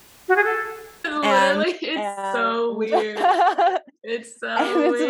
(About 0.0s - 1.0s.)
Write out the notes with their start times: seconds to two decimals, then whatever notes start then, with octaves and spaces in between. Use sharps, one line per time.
0.28 F#4
0.36 G#4
0.44 A4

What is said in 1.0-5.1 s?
And, it's and... so weird. it's so and it's weird.